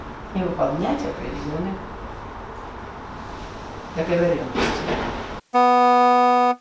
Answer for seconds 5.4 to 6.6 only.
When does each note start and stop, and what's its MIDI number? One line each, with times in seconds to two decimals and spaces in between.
5.54 6.51 59